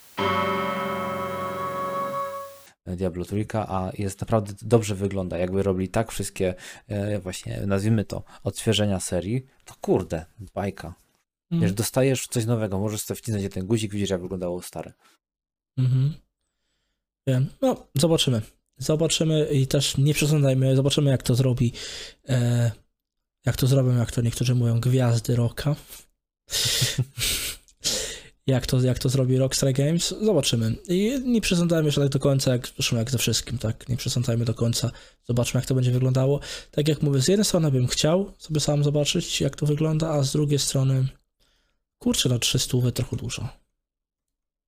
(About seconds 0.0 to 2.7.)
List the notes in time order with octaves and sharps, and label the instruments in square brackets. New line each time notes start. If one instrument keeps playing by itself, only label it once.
[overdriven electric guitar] C#2 F#3 [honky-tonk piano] G2 [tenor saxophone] C#5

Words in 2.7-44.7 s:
Diablo Trójka, a jest naprawdę dobrze wygląda. Jakby robili tak wszystkie y, właśnie, nazwijmy to, odświeżenia serii, to kurde, bajka. Mm. Wiesz, dostajesz coś nowego, możesz sobie wcisnąć ten guzik, widzisz jak wyglądało stare. Mhm. Wiem. No, zobaczymy. Zobaczymy i też nie przesądzajmy, zobaczymy jak to zrobi e, jak to zrobią, jak to niektórzy mówią, gwiazdy rocka. jak, to, jak to zrobi Rockstar Games, zobaczymy. I nie przesądzajmy jeszcze tak do końca, jak, zresztą jak ze wszystkim, tak? Nie przesądzajmy do końca, zobaczmy, jak to będzie wyglądało. Tak jak mówię, z jednej strony bym chciał sobie sam zobaczyć, jak to wygląda, a z drugiej strony, kurczę, na 300 trochę dużo.